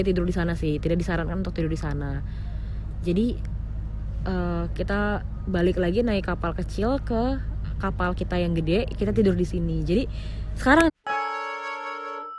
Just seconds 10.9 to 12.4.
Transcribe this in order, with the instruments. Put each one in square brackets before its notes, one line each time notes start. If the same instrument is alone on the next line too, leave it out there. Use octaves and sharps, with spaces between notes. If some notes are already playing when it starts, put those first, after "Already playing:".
[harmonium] D4 A4 A#4 [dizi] C#5 [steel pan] G#5 [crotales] E6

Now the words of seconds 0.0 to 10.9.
tidur di sana sih. Tidak disarankan untuk tidur di sana. Jadi eh, kita balik lagi naik kapal kecil ke kapal kita yang gede kita tidur di sini. Jadi sekarang